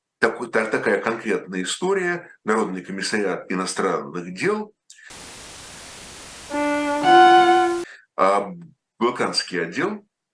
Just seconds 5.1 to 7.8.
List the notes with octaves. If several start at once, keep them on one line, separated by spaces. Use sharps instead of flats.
D4
F4 F#5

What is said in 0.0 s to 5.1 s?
такой, такая конкретная история. Народный комиссариат иностранных дел